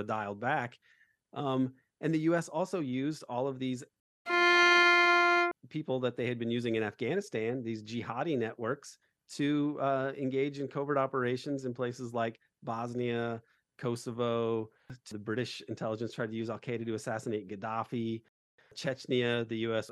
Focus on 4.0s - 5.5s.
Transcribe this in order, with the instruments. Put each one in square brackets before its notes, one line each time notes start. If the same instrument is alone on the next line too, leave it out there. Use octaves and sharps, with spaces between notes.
[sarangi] F4